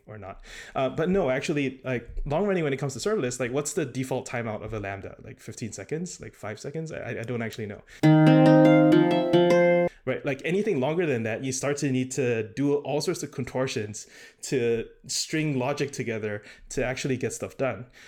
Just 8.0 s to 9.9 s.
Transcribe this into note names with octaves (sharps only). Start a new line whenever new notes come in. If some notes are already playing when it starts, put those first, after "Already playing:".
D#3
C4
D#4
F5
F3
E5
F3
C5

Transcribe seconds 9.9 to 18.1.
right? Like anything longer than that, you start to need to do all sorts of contortions to string logic together to actually get stuff done.